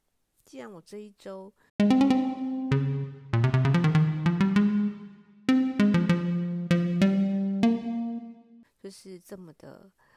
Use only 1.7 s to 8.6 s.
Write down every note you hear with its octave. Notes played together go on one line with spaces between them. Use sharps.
G#3
C4
C#4
C4
C#3
A#2
C3
C3
C#3
F3
D#3
D#3
F3
G3
G#3
C4
G#3
F3
F3
F3
G3
A#3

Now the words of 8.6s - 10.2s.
就是这么的，